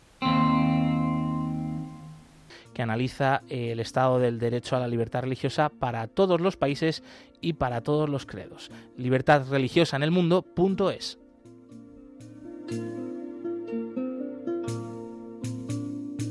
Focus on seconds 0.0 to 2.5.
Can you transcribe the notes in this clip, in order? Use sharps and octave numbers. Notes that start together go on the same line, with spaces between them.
D#2 C4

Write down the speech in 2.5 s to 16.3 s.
que analiza el estado del derecho a la libertad religiosa para todos los países y para todos los credos. Libertad